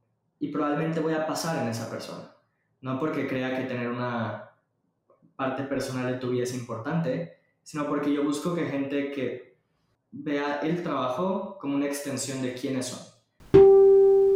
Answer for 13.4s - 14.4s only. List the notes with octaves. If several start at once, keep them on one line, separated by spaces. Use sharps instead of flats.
G4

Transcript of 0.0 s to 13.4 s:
Y probablemente voy a pasar en esa persona. No porque crea que tener una parte personal de tu vida es importante, sino porque yo busco que gente que vea el trabajo como una extensión de quiénes son.